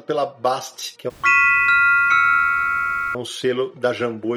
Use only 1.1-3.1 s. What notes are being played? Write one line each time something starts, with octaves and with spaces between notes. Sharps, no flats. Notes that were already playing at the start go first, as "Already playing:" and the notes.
C#6 F6 B6 D#7 E7
F6
E6 F6 C#7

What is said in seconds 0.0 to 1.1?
pela Bast, que é